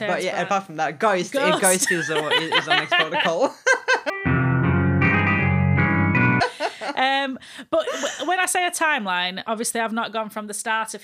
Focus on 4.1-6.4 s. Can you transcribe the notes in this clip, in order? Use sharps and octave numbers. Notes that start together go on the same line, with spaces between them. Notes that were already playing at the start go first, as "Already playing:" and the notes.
Already playing: G4
F2 C3 E3
F#2 C#3 F3
G2 E3 G#3 C4 D#4 G4
G#4
G4
F#2 C#3 G#4
G2 E3 G#3 C#4
B2 F#3 A3 D4 B4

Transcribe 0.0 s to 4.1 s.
turns but yeah, bad. apart from that, Ghost, Ghost. Ghost, is, a, is our next protocol.